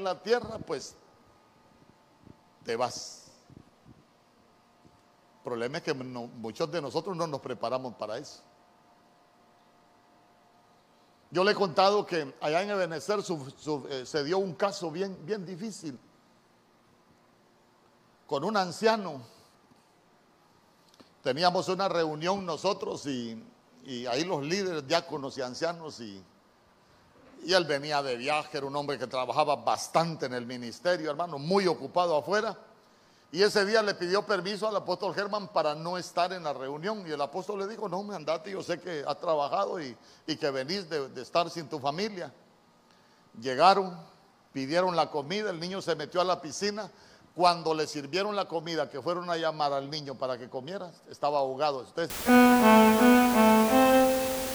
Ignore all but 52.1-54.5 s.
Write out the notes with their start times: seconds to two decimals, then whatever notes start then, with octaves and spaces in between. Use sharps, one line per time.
52.27 B3
52.63 A3
52.99 B3
53.35 A3
53.71 C4